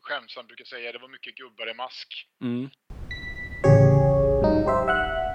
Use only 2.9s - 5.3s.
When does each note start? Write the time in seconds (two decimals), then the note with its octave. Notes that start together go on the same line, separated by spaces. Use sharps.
3.11 B6
3.64 A1 D2 C#3 G4 G#4 C#5
4.42 G#2 F#3 D#4
4.66 G4 C5 E5
4.88 E5 F#5 F#6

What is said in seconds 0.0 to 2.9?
skämtsamt brukar säga, det var mycket gubbar i mask. Mm.